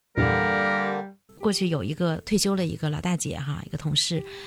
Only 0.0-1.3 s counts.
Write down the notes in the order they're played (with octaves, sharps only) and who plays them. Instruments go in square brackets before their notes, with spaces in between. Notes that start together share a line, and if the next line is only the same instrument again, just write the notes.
[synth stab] A#1 E2 G2 [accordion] D3 A#3 [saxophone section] G3 [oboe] A#4